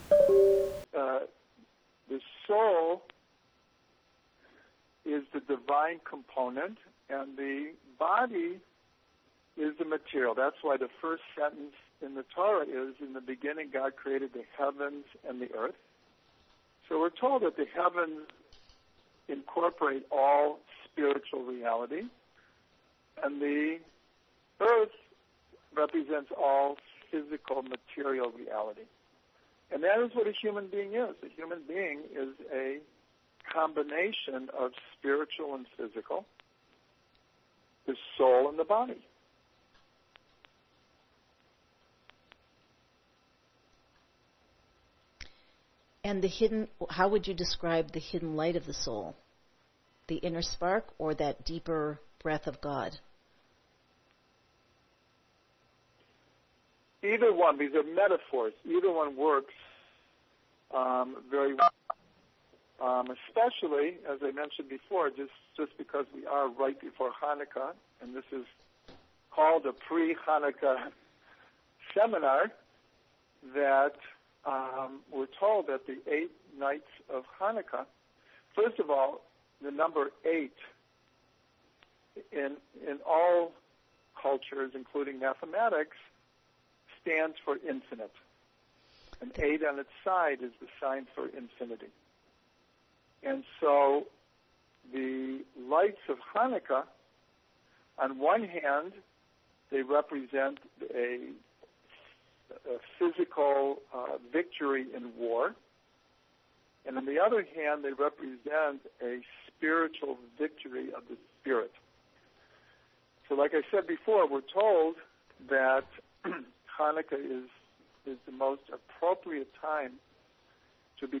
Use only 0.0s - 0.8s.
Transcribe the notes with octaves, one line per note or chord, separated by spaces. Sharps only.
D5
C#5
G4